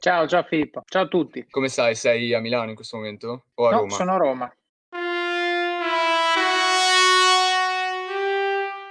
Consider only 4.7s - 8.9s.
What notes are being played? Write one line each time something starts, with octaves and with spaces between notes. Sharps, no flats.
F4
E4
F#4
G4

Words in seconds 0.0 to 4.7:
Ciao, ciao Filippo. Ciao a tutti. Come stai? Sei a Milano in questo momento? O a no, Roma? sono a Roma.